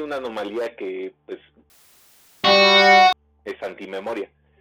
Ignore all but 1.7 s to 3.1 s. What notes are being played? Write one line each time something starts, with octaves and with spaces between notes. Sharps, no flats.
G3 F#4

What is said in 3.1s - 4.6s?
es antimemoria.